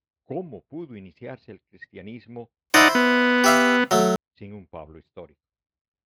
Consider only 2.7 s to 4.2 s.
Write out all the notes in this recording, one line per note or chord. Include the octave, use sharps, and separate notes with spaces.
D#4 E4 C5 D5 F#5
B3
G4 E5 F5
F#3 A3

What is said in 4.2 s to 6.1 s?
sin un Pablo histórico.